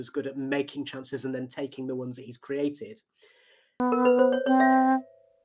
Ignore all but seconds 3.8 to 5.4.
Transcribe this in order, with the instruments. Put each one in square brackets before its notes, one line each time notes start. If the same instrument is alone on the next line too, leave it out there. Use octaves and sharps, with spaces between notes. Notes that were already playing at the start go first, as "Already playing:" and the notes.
Already playing: [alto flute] B3
[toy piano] A#4
B4
C5
C#5
[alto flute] C4 [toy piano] C#5
[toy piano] E5